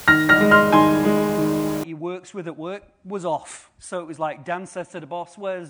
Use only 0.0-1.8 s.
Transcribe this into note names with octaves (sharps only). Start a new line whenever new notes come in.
D#3 F6 A#6
F6 A#6
G#3
C6 F6
D#3 G#5 C6
G#3
D#3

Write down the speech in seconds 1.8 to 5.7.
he works with at work was off. So it was like Dan says to the boss, Where's